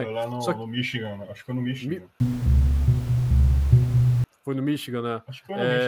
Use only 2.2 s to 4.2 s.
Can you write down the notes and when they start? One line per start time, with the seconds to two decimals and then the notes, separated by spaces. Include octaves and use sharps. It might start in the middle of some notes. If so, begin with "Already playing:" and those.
Already playing: B2 B3
2.46 C#2
2.88 B2
3.30 C#2
3.72 B2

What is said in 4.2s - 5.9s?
Foi no Michigan, né? Acho que foi no é...